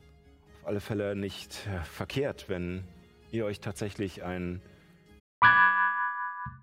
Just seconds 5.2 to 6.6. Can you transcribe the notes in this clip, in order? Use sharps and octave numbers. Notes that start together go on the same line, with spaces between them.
B5 D6 F#6 G#6 A6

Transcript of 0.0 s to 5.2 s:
auf alle Fälle nicht äh, verkehrt, wenn ihr euch tatsächlich ein